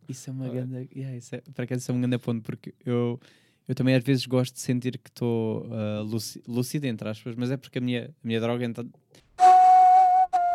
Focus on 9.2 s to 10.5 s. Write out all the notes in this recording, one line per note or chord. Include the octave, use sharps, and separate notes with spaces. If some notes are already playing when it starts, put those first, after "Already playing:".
F#5
F#5
F5